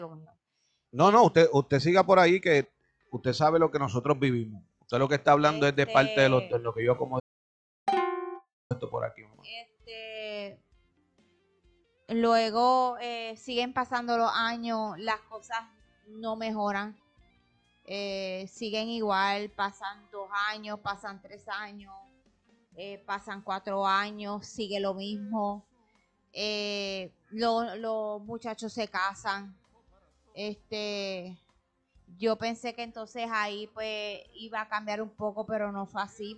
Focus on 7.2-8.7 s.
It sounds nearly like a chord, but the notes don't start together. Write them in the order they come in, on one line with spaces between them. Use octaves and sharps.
G5 F#4 F4